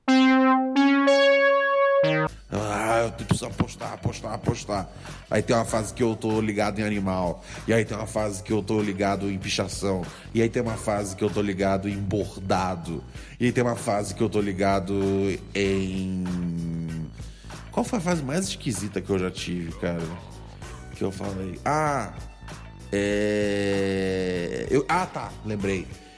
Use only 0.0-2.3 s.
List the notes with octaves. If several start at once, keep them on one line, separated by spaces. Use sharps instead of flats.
C4
C#4
C#5
D#3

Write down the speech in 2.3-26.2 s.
Ah, eu preciso apostar, apostar, apostar. Aí tem uma fase que eu tô ligado em animal. E aí tem uma fase que eu tô ligado em pichação. E aí tem uma fase que eu tô ligado em bordado. E aí tem uma fase que eu tô ligado em. Qual foi a fase mais esquisita que eu já tive, cara? Que eu falei. Ah, é... Eu... Ah, tá, lembrei.